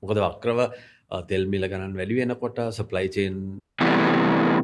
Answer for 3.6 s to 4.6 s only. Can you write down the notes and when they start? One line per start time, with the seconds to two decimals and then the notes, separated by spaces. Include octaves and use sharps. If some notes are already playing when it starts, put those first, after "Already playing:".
3.81 C3 E3 G3 A3 B3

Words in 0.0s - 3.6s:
මොකද වක්‍රව තෙල් මිල ගණන් වැඩි වෙනකොට සප්ලයි චේන්